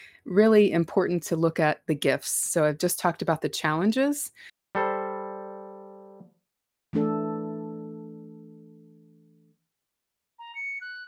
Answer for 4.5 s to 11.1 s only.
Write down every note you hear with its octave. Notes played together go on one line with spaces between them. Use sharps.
G3 A4 C5
E3 A3 D4 A4
A#5
C#7
F#6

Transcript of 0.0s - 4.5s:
really important to look at the gifts. So I've just talked about the challenges